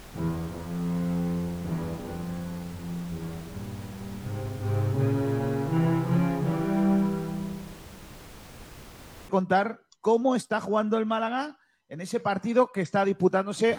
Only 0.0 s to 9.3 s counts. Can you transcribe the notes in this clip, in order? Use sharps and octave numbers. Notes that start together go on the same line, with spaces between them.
E2
F2
E2 G2
F2
F2
E2 G2
G2 A#2
G#2 C3
G#2 C3
A#2 C#3
C3 E3
C#3 F3
E3 G3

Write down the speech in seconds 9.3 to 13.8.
contar cómo está jugando el Málaga en ese partido que está disputándose